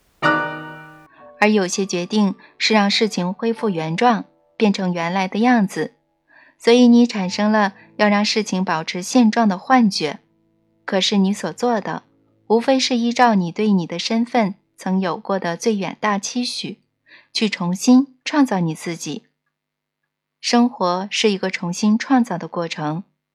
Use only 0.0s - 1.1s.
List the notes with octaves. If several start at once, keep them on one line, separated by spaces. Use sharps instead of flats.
D#3 D5 A#5 D6 E6 F#6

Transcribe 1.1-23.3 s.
而有些决定是让事情恢复原状，变成原来的样子。所以你产生了要让事情保持现状的幻觉。可是你所做的，无非是依照你对你的身份曾有过的最远大期许，去重新创造你自己。生活是一个重新创造的过程。